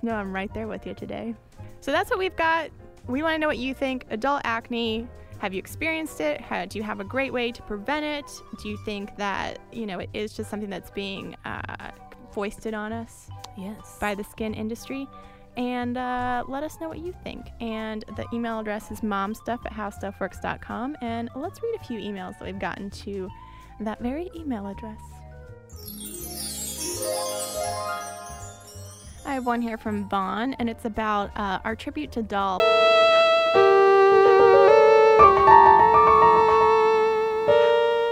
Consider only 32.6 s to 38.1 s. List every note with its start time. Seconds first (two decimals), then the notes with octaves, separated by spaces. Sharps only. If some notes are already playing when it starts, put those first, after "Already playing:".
Already playing: A4 A#4 E5
33.55 G4 A#4
34.12 A4
34.25 A#4
34.40 A#4
34.53 C#5
34.68 A4 D5
35.19 D6
35.23 G4 C#6
35.37 C#6
35.47 A5
35.51 A#5
35.66 A5
35.79 A4 A#5
35.94 D6
36.07 C#6
36.22 A#5
36.36 A#5
36.48 C#6
36.61 A#5
37.48 A#4 D5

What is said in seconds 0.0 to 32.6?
know I'm right there with you today. So that's what we've got. We want to know what you think. Adult acne. Have you experienced it? How, do you have a great way to prevent it? Do you think that, you know, it is just something that's being uh, foisted on us Yes. by the skin industry? And uh, let us know what you think. And the email address is momstuff at howstuffworks.com. And let's read a few emails that we've gotten to that very email address. I have one here from Vaughn, and it's about uh, our Tribute to Doll